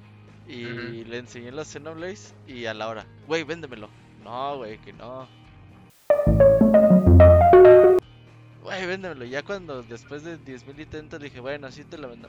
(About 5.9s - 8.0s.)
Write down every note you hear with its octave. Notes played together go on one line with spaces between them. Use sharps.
D5
A1
C#5
A3
D#5
F#3
F2
D#5
F5
F#4
D#5
F#4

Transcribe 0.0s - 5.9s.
Y le enseñé los Xenoblades y a la hora, güey, véndemelo. No, güey, que no.